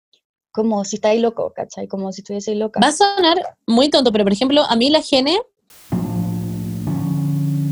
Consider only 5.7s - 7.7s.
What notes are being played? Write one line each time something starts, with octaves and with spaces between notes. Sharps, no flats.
A2 F3 A#3 D4
D3 F3 C#4